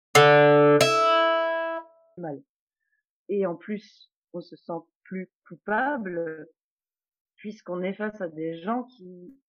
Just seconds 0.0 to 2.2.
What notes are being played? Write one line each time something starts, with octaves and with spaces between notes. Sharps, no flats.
D3
E4